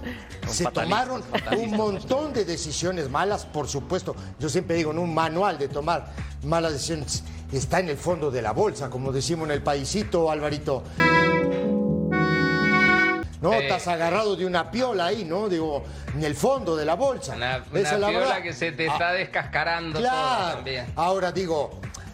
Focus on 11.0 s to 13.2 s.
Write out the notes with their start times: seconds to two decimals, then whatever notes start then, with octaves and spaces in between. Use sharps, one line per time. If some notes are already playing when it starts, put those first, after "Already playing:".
Already playing: E2 D#3 F#3 B3 E4
11.15 F#3
11.39 C#4
11.63 G#3
11.88 E2
12.12 D#3 F#4
12.36 C#4
12.60 G#3
12.85 E4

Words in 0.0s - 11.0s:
se tomaron un montón de decisiones malas, por supuesto. Yo siempre digo, en un manual de tomar malas decisiones está en el fondo de la bolsa, como decimos en el paisito, Alvarito.